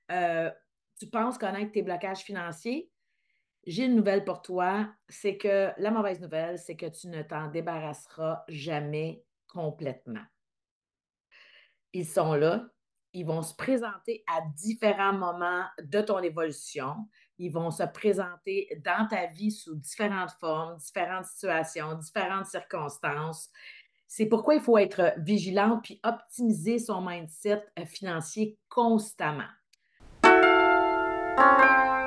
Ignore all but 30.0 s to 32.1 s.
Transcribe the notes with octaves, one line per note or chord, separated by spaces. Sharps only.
E4 F#4 A4
F5
C4 C#4
C5 G5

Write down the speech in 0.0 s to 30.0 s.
euh, tu penses connaître tes blocages financiers, j'ai une nouvelle pour toi. C'est que la mauvaise nouvelle, c'est que tu ne t'en débarrasseras jamais complètement. Ils sont là, ils vont se présenter à différents moments de ton évolution. Ils vont se présenter dans ta vie sous différentes formes, différentes situations, différentes circonstances. C'est pourquoi il faut être vigilant puis optimiser son mindset euh, financier constamment.